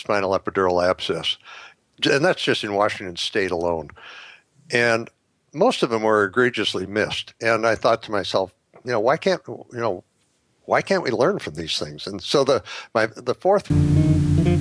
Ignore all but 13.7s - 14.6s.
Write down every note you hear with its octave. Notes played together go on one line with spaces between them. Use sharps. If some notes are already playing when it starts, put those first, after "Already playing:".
Already playing: F#1 F2 D3
D#3
E3
F3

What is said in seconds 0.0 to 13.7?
spinal epidural abscess, and that's just in Washington State alone. And most of them were egregiously missed. And I thought to myself, you know, why can't, you know, why can't we learn from these things? And so the my the fourth